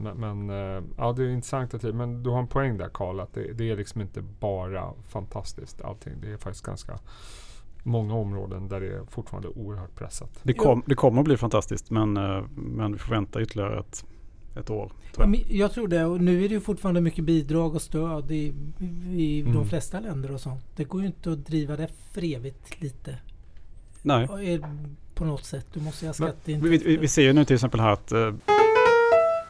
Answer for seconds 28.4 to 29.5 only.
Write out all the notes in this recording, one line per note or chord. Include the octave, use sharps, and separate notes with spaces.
G#4
A4
B4
A#4
E5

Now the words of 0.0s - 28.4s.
Men, men eh, ja, det är intressant att Men du har en poäng där Karl, att det, det är liksom inte bara fantastiskt allting. Det är faktiskt ganska många områden där det är fortfarande oerhört pressat. Det, kom, det kommer att bli fantastiskt men, eh, men vi får vänta ytterligare ett, ett år. Tror jag. Jag tror det. Och nu är det ju fortfarande mycket bidrag och stöd i, i Mm. de flesta länder och sånt. Det går ju inte att driva det för evigt lite. Nej. Är- På något sätt. Du måste ju ha Men skatteintäkter. Vi, vi, vi ser ju nu till exempel här att eh,